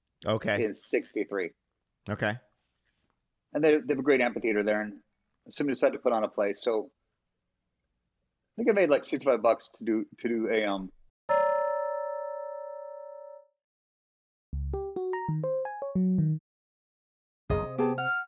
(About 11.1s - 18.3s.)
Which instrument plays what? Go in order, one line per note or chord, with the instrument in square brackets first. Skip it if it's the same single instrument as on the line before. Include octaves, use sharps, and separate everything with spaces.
[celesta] C#5 D5 A#5 E6 A6
[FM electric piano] C#2
G4
F#4
A#5
D#3
C5
G#5
C#5
F#3
D#3
[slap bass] F#1 B1 F2 [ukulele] G#4 D#5
[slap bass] C3
[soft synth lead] B3 [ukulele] G4 G#4 A5
[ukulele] F#5 [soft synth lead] F6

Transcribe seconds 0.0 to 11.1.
Okay. in '63, Okay. and they, they have a great amphitheater there, and somebody decided to put on a play. So I think I made like sixty-five bucks to do to do a um